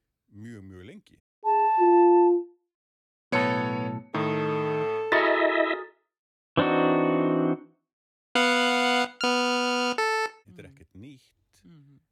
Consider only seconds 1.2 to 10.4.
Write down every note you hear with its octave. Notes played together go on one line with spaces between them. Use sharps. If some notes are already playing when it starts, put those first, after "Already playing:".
G#4 A5
F4
B1 A2 B3 A4 C#5 C#7
A2 D#3 A4
E4 F#4 G#4 A#4 D#5 E5 A6
E3 C4 D4 D#4 F#4
B3 F5 F#5
B3 F6
A4